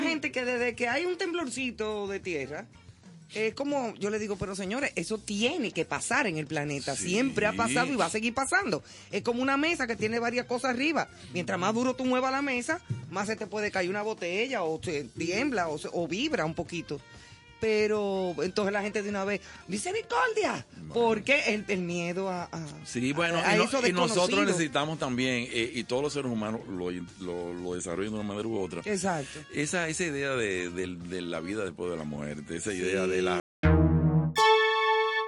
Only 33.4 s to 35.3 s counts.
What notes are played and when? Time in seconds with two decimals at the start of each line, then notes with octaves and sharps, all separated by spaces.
33.63 E2 D#3
34.36 A4 A5 C#6 A6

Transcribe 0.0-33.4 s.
gente que desde que hay un temblorcito de tierra, es como yo le digo, pero señores, eso tiene que pasar en el planeta. Sí. Siempre ha pasado y va a seguir pasando. Es como una mesa que tiene varias cosas arriba. Mientras más duro tú muevas la mesa, más se te puede caer una botella o se tiembla o, se- o vibra un poquito. Pero entonces la gente de una vez, misericordia, porque el, el miedo a, a- Sí, bueno, a y, no- eso y nosotros necesitamos también, eh, y todos los seres humanos lo, lo, lo desarrollan de una manera u otra, Exacto. esa, esa idea de, de- de la vida después de la muerte, esa idea de la,